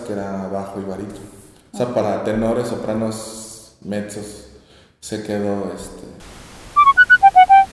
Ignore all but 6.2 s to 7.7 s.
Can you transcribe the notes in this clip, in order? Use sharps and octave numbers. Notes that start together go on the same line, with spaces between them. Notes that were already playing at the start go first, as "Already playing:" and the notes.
D6
C#6
F#6
F#6
G5
F#5
G5